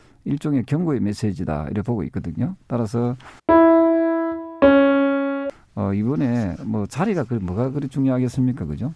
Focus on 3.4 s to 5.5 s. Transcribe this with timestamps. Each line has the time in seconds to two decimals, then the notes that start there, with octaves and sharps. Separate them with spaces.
3.49 E4
4.62 C#4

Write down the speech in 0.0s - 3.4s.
일종의 경고의 메시지다 이렇게 보고 있거든요. 따라서